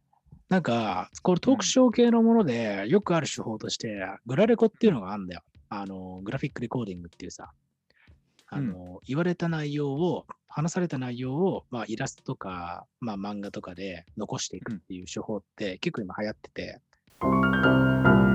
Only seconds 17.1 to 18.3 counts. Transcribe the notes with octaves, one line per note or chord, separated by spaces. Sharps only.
C2 C3 G3 C6
C#6
F6
G6
C2 C3 G3 F6
C2 A#2 G3 F6